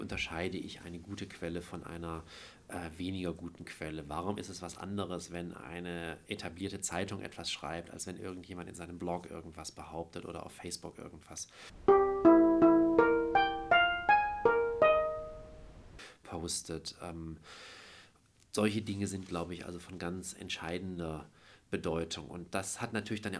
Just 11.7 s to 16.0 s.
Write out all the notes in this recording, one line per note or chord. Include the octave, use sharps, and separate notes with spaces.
G4
E4
E4
A#4
G5
F5
G#5
A#4
D#5